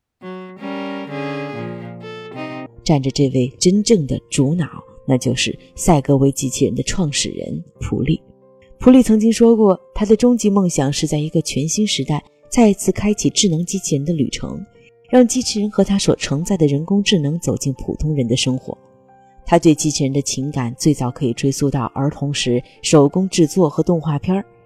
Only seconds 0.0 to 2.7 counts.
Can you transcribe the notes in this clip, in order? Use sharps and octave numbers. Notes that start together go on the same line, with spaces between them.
F#3
G3 C#4 A#4
D3 C#4 G#4
A#2 F3
A4
C3 C4 D#4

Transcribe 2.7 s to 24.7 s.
站着这位真正的主脑，那就是赛格威机器人的创始人普利。普利曾经说过，他的终极梦想是在一个全新时代再次开启智能机器人的旅程，让机器人和他所承载的人工智能走进普通人的生活。他对机器人的情感最早可以追溯到儿童时手工制作和动画片儿。